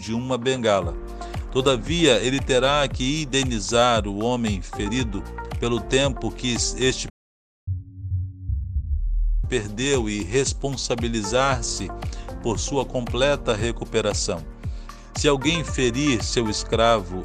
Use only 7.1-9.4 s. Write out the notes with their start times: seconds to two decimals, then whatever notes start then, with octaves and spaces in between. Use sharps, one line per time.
7.67 F#2
8.10 F#2
8.49 C2
8.75 D2
8.92 D#1